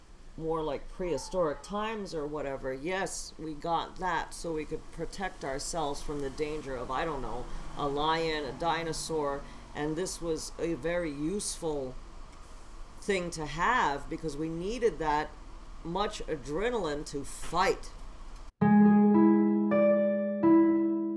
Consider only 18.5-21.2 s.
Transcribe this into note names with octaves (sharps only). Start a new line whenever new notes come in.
G#3
G#4
E4
D5
E4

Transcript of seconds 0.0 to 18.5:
more like prehistoric times or whatever yes we got that so we could protect ourselves from the danger of i don't know a lion a dinosaur and this was a very useful thing to have because we needed that much adrenaline to fight